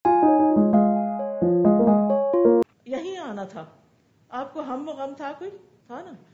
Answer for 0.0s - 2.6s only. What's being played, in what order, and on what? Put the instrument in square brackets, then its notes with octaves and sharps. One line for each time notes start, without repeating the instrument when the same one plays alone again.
[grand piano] F4 [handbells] G#5
[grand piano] D#4
[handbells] C#5
[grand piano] D#4
[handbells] F4
[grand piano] G#3
[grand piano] G#3 [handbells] F5
[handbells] G#5
C#5
[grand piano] F3 [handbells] F4
[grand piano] G#3 [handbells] F5
[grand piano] A#3
[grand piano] G#3 [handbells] G#5
[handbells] C#5
F4
[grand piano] A#3